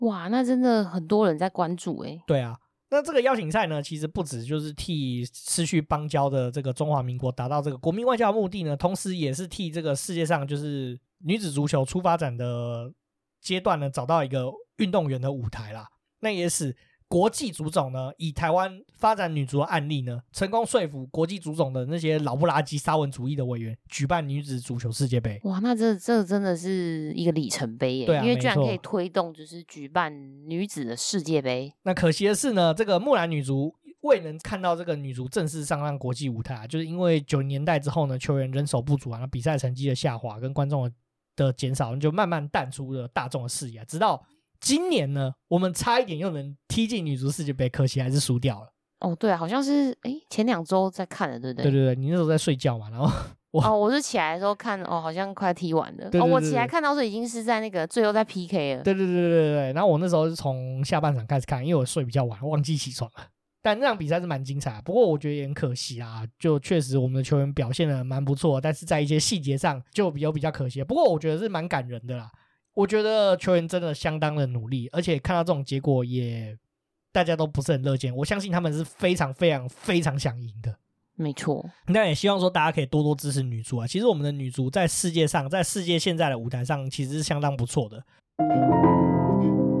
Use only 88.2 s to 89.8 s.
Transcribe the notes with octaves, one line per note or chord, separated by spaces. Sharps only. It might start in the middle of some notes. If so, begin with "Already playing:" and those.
D#3 F5
F5
C3
F5
F2 A#5
F2 B5
D#3
C3
G3
D#3
C4